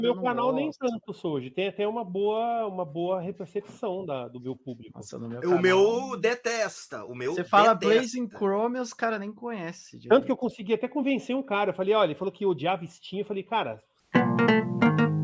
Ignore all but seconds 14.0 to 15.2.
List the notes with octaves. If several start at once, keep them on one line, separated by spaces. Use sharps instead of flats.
C2 A#2 F3 B3
A#3
A3
G#2 D#3 A#3
A#3